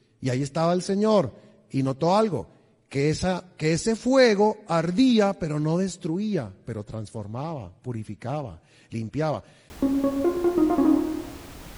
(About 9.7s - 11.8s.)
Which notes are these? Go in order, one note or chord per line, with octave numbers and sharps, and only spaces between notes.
C#4
C#4
F4
F4
D#4
F4
C#4
D#4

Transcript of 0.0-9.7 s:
y ahí estaba el Señor y notó algo, que, esa, que ese fuego ardía pero no destruía, pero transformaba, purificaba, limpiaba.